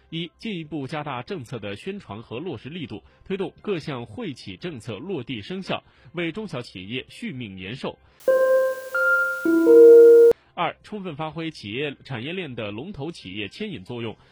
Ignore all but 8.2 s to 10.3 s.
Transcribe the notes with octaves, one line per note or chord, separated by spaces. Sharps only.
C5
F6
E4
A#4